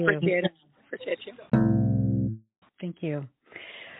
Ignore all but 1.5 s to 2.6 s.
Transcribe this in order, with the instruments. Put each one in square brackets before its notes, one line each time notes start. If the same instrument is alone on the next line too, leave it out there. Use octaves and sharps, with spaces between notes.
[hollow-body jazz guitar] C2 [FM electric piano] A2